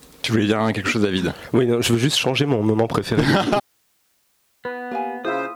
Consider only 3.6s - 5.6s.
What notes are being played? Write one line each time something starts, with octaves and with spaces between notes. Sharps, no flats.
B3 B4
A#3 G4 F5 G#5
C#3 E4 F4 G#4 C5 E5 D#6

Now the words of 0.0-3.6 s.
Tu voulais dire quelque chose, David? Oui, non, je veux juste changer mon moment préféré.